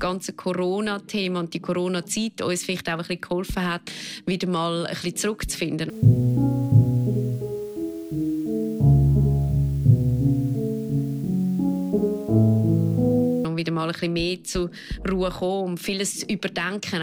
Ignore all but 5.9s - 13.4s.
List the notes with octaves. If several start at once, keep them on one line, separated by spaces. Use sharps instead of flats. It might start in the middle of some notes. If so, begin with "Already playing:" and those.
Already playing: A3
B2
C#4
B2
G#3
G#4
E4
D#3
A3
C#2
G#3
C#2
B2
C#3
A3
C#3
F#3
C#4
G#3
A2
E3
B3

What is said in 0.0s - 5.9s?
ganze Corona-Thema und die Corona-Zeit uns vielleicht auch ein bisschen geholfen hat, wieder mal ein bisschen zurückzufinden